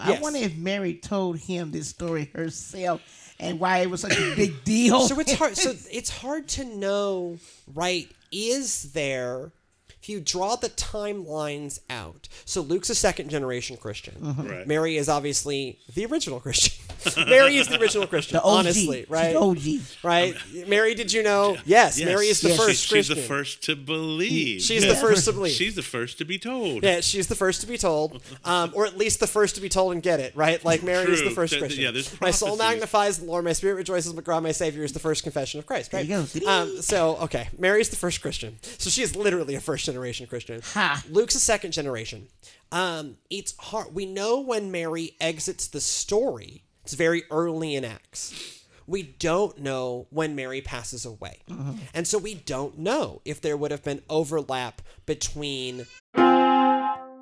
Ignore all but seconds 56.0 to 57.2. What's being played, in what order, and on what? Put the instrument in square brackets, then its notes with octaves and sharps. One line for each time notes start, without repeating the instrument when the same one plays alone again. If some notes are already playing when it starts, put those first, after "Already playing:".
[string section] C4 [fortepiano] F4 [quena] G#5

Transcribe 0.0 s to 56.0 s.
Yes. I wonder if Mary told him this story herself and why it was such a big deal. So it's hard. So it's hard to know, right? Is there, if you draw the timelines out? So Luke's a second generation Christian. Right. Mary is obviously the original Christian. Mary is the original Christian. the OG. honestly, She's right? OG. Right. Mary, did you know? Yes, Yes. Mary is the Yes. first She's, she's Christian. the first to believe. She's the first to believe. She's the first to be told. Yeah, she's the first to be told, um, or at least the first to be told and get it right. Like Mary is the first Th- th- Christian. yeah, there's my soul magnifies the Lord, my spirit rejoices, but God, my Savior, is the first confession of Christ. Right? There you go. Um, so okay, Mary's the first Christian, so she is literally a first generation Christian. Ha. Luke's a second generation. Um, it's hard. We know when Mary exits the story. It's very early in Acts. We don't know when Mary passes away. And so we don't know if there would have been overlap between